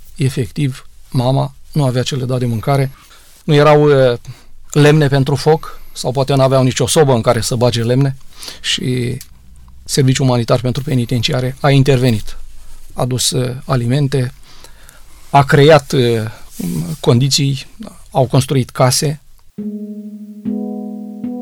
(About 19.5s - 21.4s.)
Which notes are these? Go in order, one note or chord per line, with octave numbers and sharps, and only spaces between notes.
G#3
A3
G#3 B3
B3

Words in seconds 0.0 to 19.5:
Efectiv, mama nu avea ce le da de mâncare, nu erau uh, lemne pentru foc sau poate nu aveau nicio sobă în care să bage lemne și Serviciul Umanitar pentru Penitenciare a intervenit, a dus uh, alimente, a creat uh, condiții, au construit case,